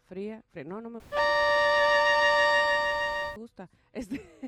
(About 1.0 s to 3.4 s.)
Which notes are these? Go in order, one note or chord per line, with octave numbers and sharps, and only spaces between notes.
D5 A#5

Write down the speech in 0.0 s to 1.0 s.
fría, fría. No, no me